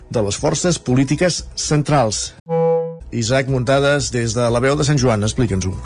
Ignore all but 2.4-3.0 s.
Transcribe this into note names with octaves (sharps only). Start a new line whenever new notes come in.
E3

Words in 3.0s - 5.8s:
Isaac Muntades, des de la veu de Sant Joan, explica'ns-ho.